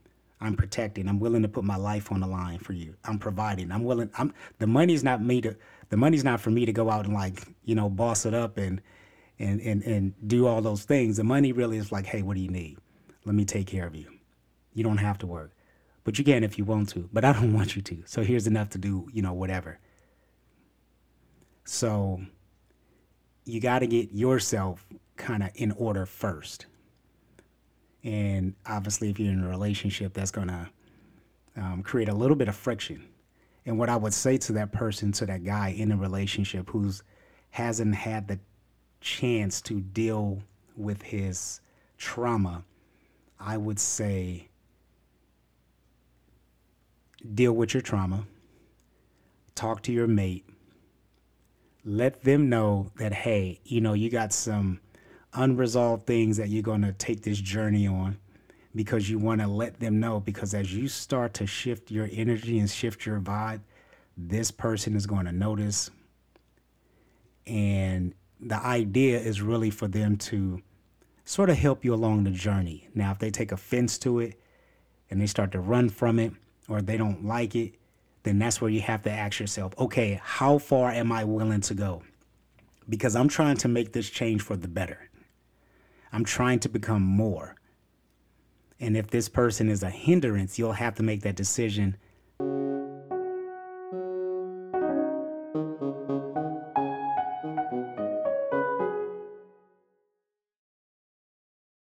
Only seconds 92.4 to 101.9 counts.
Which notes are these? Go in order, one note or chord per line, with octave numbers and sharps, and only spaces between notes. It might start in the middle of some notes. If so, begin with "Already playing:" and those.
Already playing: C#3 F#4
F#4
F#3
F#4
D#4
C#4
D#4
D#3
C#3
C#3
D#3 F#5
C#3 G#5
F#5
D#3
F#5
B2
G#2 D#5
C#5
C#3 B4
F#3 G#4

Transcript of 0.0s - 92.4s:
I'm protecting. I'm willing to put my life on the line for you. I'm providing. I'm willing. I'm the money's not me to the money's not for me to go out and like you know boss it up and and and and do all those things. The money really is like, hey, what do you need? Let me take care of you. You don't have to work, but you can if you want to. But I don't want you to. So here's enough to do you know whatever. So you got to get yourself kind of in order first. And obviously, if you're in a relationship, that's going to um, create a little bit of friction. And what I would say to that person, to that guy in a relationship who's hasn't had the chance to deal with his trauma, I would say deal with your trauma, talk to your mate, let them know that, hey, you know, you got some unresolved things that you're going to take this journey on because you want to let them know. Because as you start to shift your energy and shift your vibe, this person is going to notice. And the idea is really for them to sort of help you along the journey. Now, if they take offense to it and they start to run from it or they don't like it, then that's where you have to ask yourself, okay, how far am I willing to go? Because I'm trying to make this change for the better. I'm trying to become more. And if this person is a hindrance, you'll have to make that decision